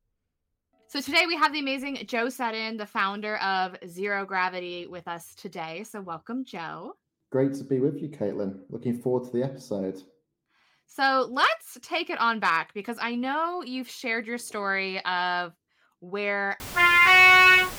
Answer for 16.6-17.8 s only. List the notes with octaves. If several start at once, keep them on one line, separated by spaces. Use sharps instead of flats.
F4
F#4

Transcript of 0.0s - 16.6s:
So today we have the amazing Joe Seddon, the founder of Zero Gravity, with us today. So welcome, Joe. Great to be with you, Caitlin. Looking forward to the episode. So let's take it on back because I know you've shared your story of where